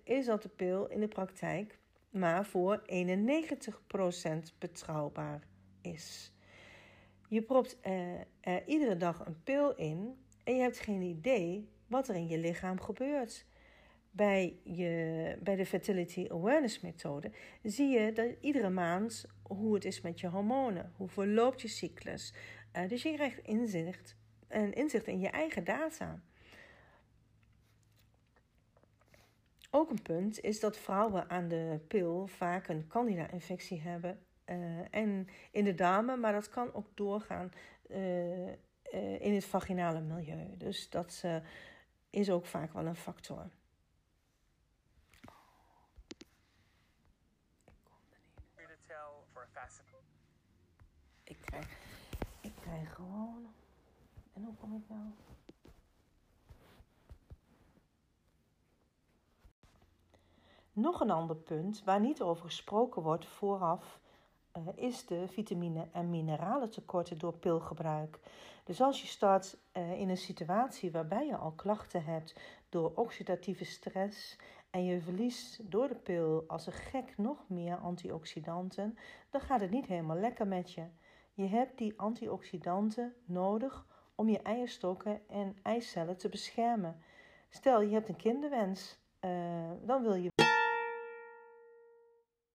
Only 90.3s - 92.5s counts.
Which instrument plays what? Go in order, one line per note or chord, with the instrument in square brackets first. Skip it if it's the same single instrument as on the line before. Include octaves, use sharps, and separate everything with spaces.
[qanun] A#4 A5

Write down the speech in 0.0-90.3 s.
is dat de pil in de praktijk maar voor 91% betrouwbaar is. Je propt er iedere dag een pil in en je hebt geen idee wat er in je lichaam gebeurt bij, je, bij de Fertility Awareness methode zie je dat iedere maand hoe het is met je hormonen, hoe verloopt je cyclus. Uh, dus je krijgt inzicht, en inzicht in je eigen data. Ook een punt is dat vrouwen aan de pil vaak een candida-infectie hebben. Uh, en in de dame, maar dat kan ook doorgaan uh, in het vaginale milieu. Dus dat is ook vaak wel een factor. Ik krijg, ik krijg gewoon. En hoe kom ik nou? Nog een ander punt waar niet over gesproken wordt vooraf uh, is de vitamine- en mineralentekorten door pilgebruik. Dus als je start uh, in een situatie waarbij je al klachten hebt door oxidatieve stress en je verliest door de pil als een gek nog meer antioxidanten, dan gaat het niet helemaal lekker met je. Je hebt die antioxidanten nodig om je eierstokken en eicellen te beschermen. Stel je hebt een kinderwens, uh, dan wil je